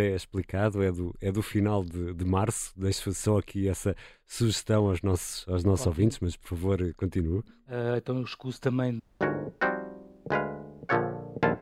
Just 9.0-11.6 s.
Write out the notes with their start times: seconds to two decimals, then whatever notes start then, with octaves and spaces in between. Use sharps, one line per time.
9.21 G1 D2 G#2 F#4 A#4 C#5
9.61 F3 G3 C4 D#4 F#4
10.30 D2 G#3 B4 F5
10.89 A#1 D3 F3 A4 C#5 F#5
11.43 A#1 D#2 E4 F4 A4 A5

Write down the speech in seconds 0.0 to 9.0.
é explicado, é do, é do final de, de março. Deixo só aqui essa sugestão aos nossos, aos nossos ouvintes, mas por favor continue. Uh, então eu escuso também